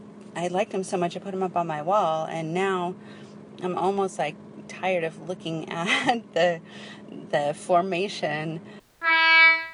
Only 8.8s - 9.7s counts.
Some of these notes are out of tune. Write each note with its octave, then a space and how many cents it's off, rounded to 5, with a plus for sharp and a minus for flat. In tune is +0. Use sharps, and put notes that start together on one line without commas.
E4 -20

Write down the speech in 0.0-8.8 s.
I liked them so much, I put them up on my wall, and now I'm almost like tired of looking at the the formation